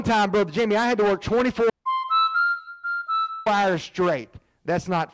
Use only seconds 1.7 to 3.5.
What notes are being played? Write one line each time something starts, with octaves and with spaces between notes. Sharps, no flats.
C6
E6
F6
F6
E6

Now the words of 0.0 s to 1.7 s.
time, Brother Jimmy, I had to work 24